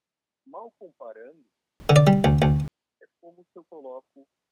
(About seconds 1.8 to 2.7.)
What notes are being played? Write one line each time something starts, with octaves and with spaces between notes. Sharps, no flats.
D3
D5
G3
D2
D2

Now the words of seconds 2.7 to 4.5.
é como se eu coloco